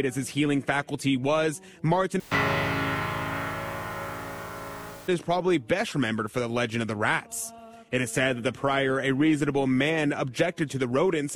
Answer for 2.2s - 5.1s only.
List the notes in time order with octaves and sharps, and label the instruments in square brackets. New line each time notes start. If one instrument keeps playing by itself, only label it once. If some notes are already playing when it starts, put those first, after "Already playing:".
[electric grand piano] A1 F#2 C#3 B6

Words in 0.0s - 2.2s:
as his healing faculty was, Martin